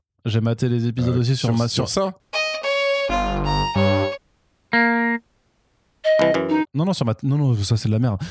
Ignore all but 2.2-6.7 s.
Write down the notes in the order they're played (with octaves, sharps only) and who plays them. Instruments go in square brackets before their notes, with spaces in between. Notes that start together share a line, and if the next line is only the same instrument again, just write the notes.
[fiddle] D#5
C#5
[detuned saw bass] G1 [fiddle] F4
[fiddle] A#5
[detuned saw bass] G2 [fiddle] C#5
[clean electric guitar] A#3
[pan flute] D#5
[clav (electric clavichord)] C2 E3
F#2 E3
[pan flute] D#4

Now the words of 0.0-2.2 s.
J'ai maté les épisodes Euh, aussi sur, ma sur ça?